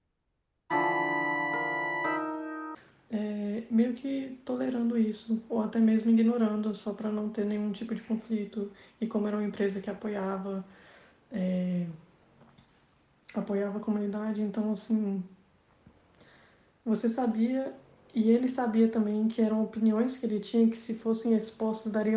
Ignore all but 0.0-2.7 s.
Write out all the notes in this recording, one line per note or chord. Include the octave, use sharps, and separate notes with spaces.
D3 E3 F3 B5
A#4
D#4 A#4 E5